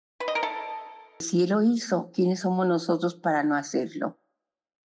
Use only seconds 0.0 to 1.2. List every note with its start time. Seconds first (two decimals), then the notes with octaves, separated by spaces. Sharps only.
0.20 B4
0.28 D#5
0.35 A#4
0.43 A4